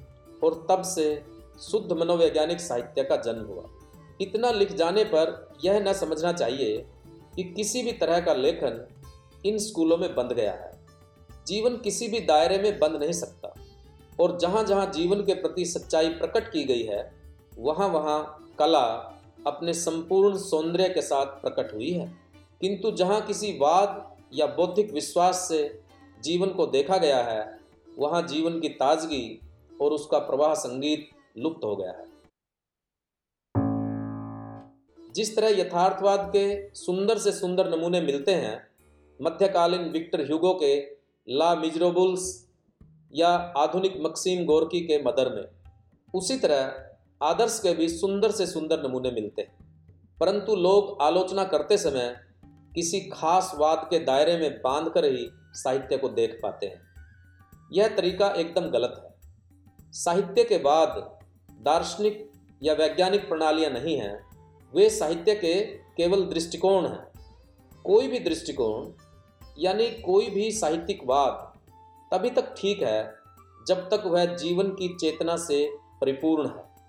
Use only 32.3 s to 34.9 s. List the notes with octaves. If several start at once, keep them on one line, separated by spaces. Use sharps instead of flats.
A1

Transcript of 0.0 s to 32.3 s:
और तब से शुद्ध मनोवैज्ञानिक साहित्य का जन्म हुआ। इतना लिख जाने पर यह न समझना चाहिए कि किसी भी तरह का लेखन इन स्कूलों में बंद गया है। जीवन किसी भी दायरे में बंद नहीं सकता। और जहाँ जहाँ जीवन के प्रति सच्चाई प्रकट की गई है, वहाँ वहाँ कला अपने संपूर्ण सौंदर्य के साथ प्रकट हुई है। किंतु जहाँ किसी वाद या बौद्धिक विश्वास से जीवन को देखा गया है, वहाँ जीवन की ताजगी और उसका प्रवाह संगीत लुप्त हो गया है।